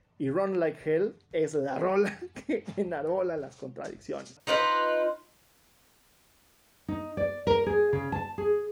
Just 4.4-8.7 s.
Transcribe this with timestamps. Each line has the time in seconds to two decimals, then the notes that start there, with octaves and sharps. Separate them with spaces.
4.47 D#4 F4 B4 C5
6.88 D#4
7.17 D5
7.47 A#4
7.66 G#4
7.93 C#3
8.12 A5
8.38 G#4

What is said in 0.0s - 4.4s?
Y Run Like Hell es la rola que enarbola las contradicciones.